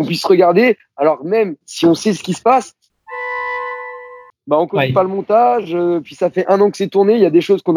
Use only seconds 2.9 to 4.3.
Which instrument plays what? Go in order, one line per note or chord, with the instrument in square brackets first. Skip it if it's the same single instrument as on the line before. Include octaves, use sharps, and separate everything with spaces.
[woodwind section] B4 A5 B5 C6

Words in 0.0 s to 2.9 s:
puisse regarder. Alors même si on sait ce qui se passe,